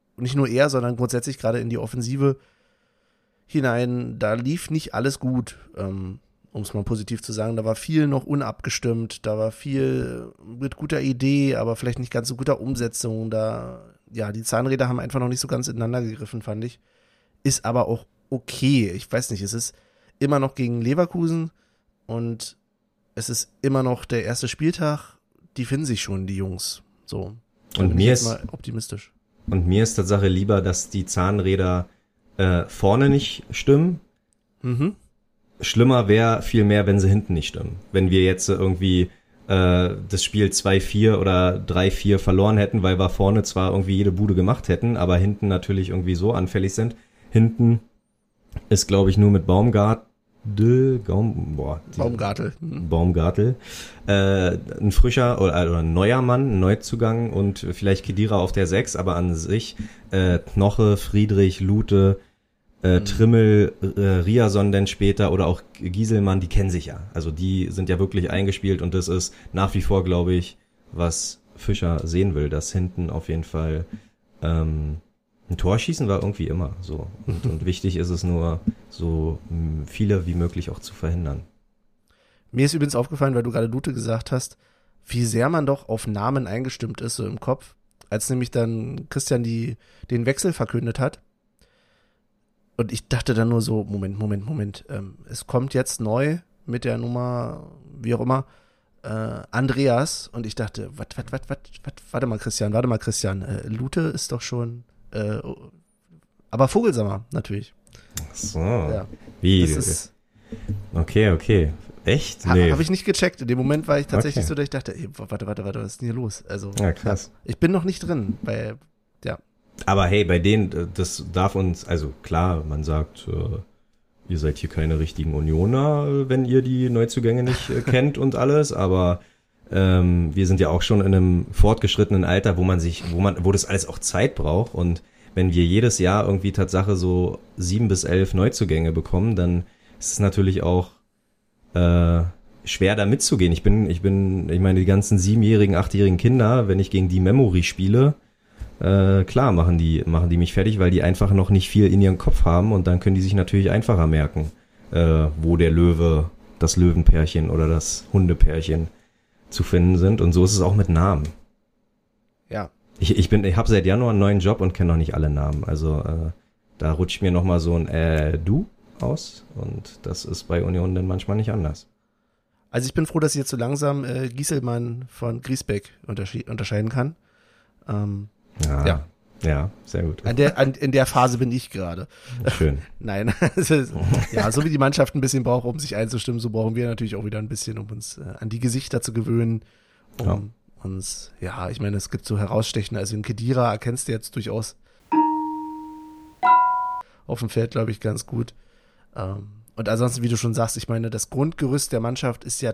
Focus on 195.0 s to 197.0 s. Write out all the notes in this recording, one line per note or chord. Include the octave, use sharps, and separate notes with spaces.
D#4 A#5
F#5 B5 F6